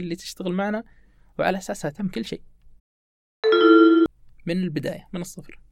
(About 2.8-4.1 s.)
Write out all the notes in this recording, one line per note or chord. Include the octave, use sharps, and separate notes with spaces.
A4
F4
E4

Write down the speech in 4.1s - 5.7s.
من البداية من الصفر.